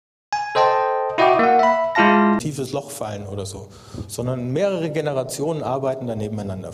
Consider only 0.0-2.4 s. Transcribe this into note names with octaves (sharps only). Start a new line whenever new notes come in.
G#5
A4 C5 D#5 G5 A5
E4 F#4 D#5 E5 G5 D6
A#3 F#5
E5 B5
G#3 E4 F4 F5 A5 A#6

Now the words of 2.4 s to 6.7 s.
tiefes Loch fallen oder so, sondern mehrere Generationen arbeiten da nebeneinander,